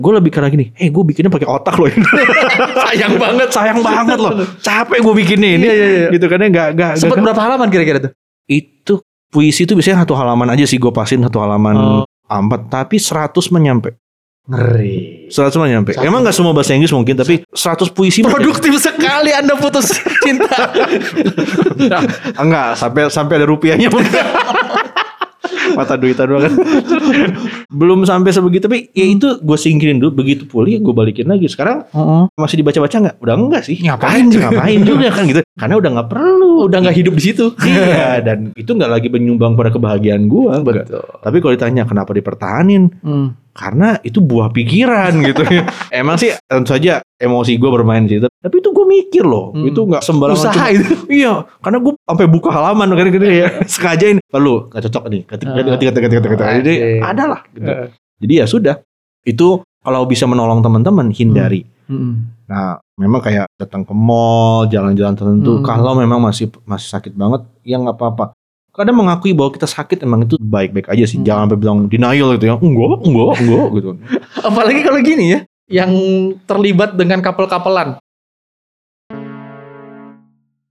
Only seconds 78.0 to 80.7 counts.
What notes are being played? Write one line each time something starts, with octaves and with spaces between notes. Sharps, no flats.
C#3 A3